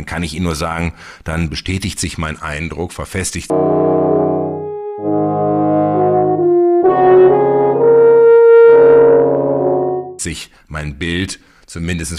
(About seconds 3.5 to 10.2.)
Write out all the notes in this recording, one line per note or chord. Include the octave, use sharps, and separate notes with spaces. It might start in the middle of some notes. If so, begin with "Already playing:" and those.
Already playing: F#2 D#3
G#4
G#4
G#2 D#3
F#4
F4
F2 C#3 F#4
G#4
A#4
F2 C#3
F#4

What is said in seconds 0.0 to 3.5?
kann ich Ihnen nur sagen, dann bestätigt sich mein Eindruck, verfestigt